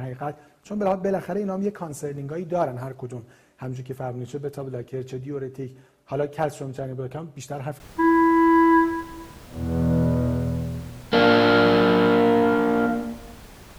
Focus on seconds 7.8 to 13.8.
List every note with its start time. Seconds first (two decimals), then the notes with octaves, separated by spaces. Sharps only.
7.99 E4
9.49 E2 B2
11.13 A#3 D4